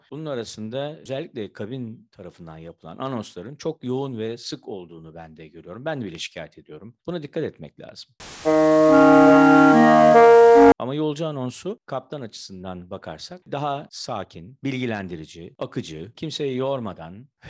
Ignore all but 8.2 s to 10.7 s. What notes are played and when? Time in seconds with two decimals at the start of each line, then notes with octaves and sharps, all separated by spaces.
8.45 D#3
8.87 C#4
9.28 D#3
9.71 A#3
10.14 A#3
10.55 C#4